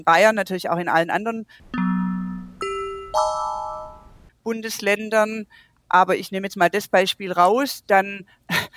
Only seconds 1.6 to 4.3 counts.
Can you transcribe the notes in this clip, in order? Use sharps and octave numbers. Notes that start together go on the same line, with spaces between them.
F#3 B3
G4 E6
D#5 G#5 A5 B5 D6 E6